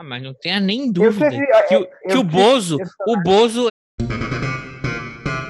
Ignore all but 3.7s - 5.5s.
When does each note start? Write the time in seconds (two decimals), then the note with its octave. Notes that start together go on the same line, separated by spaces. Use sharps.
4.00 A#2
4.10 G#2
4.21 G#2
4.31 A#2
4.42 C3
4.84 A#2
5.26 C3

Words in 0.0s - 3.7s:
mas não tenha nem dúvida que, o, que o Bozo, o Bozo,